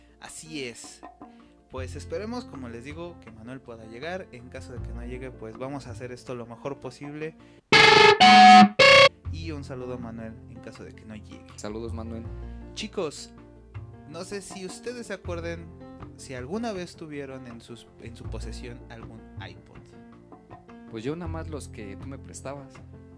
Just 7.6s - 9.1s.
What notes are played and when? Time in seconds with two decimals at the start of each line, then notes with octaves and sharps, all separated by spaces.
7.73 G#4 A4
8.22 G#3 F#5
8.80 C5 C#5